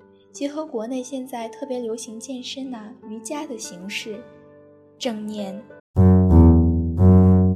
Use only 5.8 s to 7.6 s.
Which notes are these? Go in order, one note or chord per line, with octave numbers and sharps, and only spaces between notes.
F#2
E2
F#2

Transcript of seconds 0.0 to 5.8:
结合国内现在特别流行健身呐、瑜伽的形式，正念